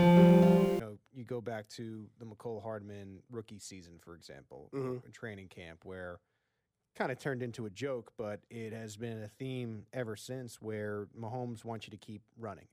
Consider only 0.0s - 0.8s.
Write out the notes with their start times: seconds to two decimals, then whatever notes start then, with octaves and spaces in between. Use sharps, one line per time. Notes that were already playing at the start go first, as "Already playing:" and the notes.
Already playing: F3
0.16 G3
0.42 F4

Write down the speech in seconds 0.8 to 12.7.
know, you go back to the Mecole Hardman rookie season, for example, in mm-hmm. training camp, where kind of turned into a joke, but it has been a theme ever since where Mahomes wants you to keep running.